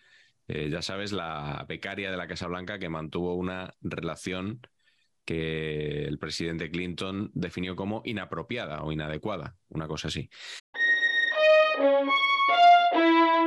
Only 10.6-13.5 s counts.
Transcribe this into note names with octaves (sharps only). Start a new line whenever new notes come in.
A#6
D#5
C#4
C#6
F5
E4